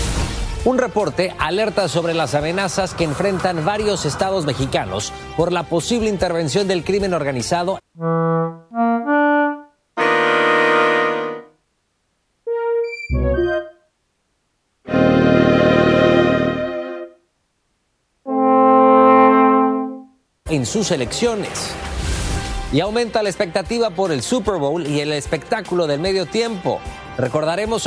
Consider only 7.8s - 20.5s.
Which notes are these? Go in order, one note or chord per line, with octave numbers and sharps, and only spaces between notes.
E3
A#3
D4
D#3 A#3 B3 D4 D#4 F4
A#4
D7
C2 B2 C#5
F4 D#5 G6
D#1 C4 F4 D#5
A3 C4